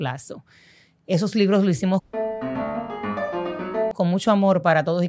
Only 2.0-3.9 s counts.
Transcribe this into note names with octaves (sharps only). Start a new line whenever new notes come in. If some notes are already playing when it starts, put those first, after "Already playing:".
A3
C3
D2
A#3
G#4
G#2
D5
F3
D#4
F#3
A3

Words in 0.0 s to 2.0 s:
plazo. Esos libros lo hicimos